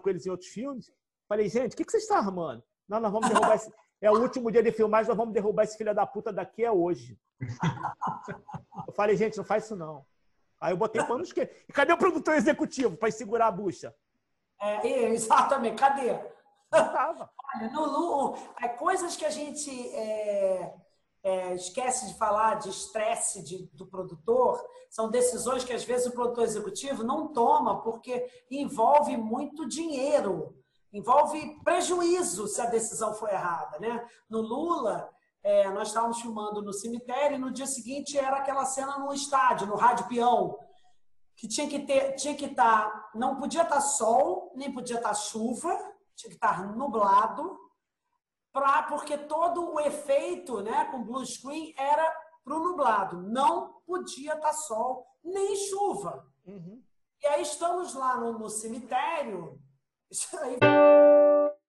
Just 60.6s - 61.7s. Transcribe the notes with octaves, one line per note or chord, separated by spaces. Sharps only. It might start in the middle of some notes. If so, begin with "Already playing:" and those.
D4 G4 D5